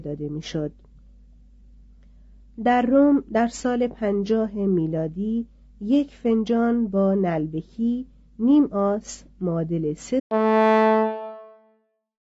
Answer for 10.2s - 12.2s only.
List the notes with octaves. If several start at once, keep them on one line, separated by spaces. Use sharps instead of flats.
A3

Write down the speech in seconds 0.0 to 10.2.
داده می‌شد. در روم در سال پنجاه میلادی یک فنجان با نلبکی نیم آس معادل سه